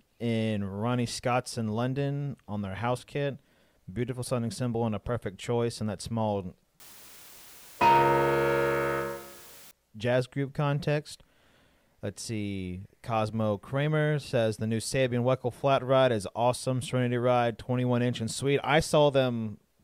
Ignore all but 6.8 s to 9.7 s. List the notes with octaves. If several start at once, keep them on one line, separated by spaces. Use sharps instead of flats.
C#2 A#4 C#5 A#5 B5 D#7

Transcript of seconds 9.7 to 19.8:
jazz group context. Let's see. Cosmo Kramer says the new Sabian Weckl flat ride is awesome. Serenity ride, 21 inch and sweet. I saw them